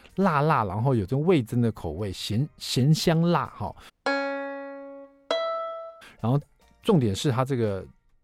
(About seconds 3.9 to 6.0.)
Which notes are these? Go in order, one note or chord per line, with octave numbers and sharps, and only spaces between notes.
C#4
E5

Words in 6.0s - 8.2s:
然后重点是它这个